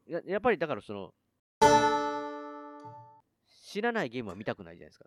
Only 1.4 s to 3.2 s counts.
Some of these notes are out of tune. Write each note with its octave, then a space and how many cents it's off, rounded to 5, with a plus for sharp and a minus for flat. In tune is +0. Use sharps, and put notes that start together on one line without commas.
D4 +0 A4 -20